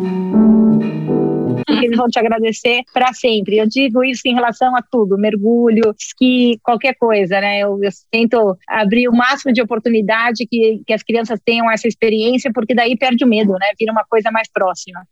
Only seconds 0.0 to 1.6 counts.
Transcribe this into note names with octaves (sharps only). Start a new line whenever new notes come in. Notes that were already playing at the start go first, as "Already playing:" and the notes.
Already playing: F#3
A3 D4 G4
D#3
G3 B3 E4 A4
B2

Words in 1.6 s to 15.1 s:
porque eles vão te agradecer para sempre. Eu digo isso em relação a tudo, mergulho, esqui, qualquer coisa, né? Eu, eu tento abrir o máximo de oportunidade que, que as crianças tenham essa experiência, porque daí perde o medo, né? Vira uma coisa mais próxima.